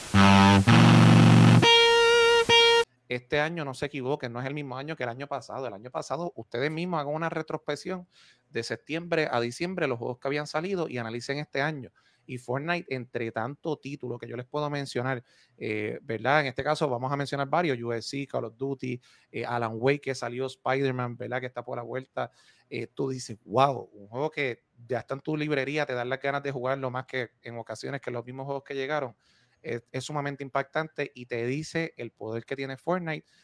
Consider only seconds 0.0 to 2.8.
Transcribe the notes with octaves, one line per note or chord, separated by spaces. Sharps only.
G2
A#2 E3
A#4
A#4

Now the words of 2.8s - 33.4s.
Este año no se equivoquen, no es el mismo año que el año pasado. El año pasado ustedes mismos hagan una retrospección de septiembre a diciembre los juegos que habían salido y analicen este año. Y Fortnite, entre tanto título que yo les puedo mencionar, eh, ¿verdad? En este caso vamos a mencionar varios, USC, Call of Duty, eh, Alan Wake que salió, Spider-Man, ¿verdad? Que está por la vuelta. Eh, tú dices, wow, un juego que ya está en tu librería, te dan las ganas de jugarlo más que en ocasiones que los mismos juegos que llegaron. Es, es sumamente impactante y te dice el poder que tiene Fortnite